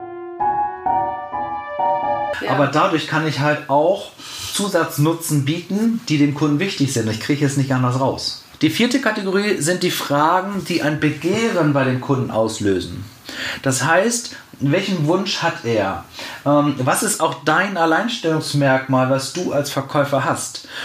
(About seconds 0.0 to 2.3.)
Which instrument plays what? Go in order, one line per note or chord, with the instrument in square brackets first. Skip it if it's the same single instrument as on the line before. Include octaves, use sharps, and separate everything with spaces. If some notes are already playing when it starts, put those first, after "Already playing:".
Already playing: [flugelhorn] F4 [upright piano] F#5
[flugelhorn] F#4 [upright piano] G#5 B5
[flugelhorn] D5 [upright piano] F#5 A#5
[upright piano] G#5 B5
F#5 A#5
F5 G#5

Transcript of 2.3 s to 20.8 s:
Ja. Aber dadurch kann ich halt auch Zusatznutzen bieten, die dem Kunden wichtig sind. Ich kriege es nicht anders raus. Die vierte Kategorie sind die Fragen, die ein Begehren bei den Kunden auslösen. Das heißt, welchen Wunsch hat er? Ähm, was ist auch dein Alleinstellungsmerkmal, was du als Verkäufer hast?